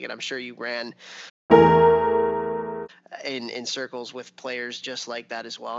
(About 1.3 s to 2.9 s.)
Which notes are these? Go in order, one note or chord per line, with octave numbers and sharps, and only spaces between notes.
E2 A3 A#4 G#5